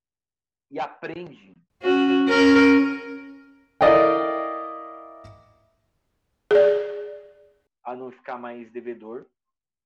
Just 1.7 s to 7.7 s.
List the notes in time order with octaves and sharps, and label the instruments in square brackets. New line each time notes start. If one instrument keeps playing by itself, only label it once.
[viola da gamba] C#4 F#4
C#4 A#4
[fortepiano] E4 A#4 D5 D#5 F5 G5
[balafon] G#4 D5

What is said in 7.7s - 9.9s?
a não ficar mais devedor.